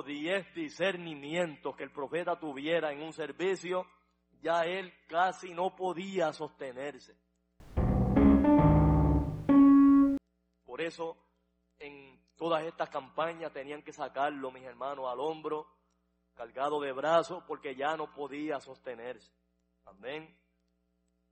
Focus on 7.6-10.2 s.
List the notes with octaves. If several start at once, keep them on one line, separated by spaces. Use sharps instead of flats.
D#1 B1
C2 G#3 C#4
D4
G#1 C#2 D#3 D4
C#4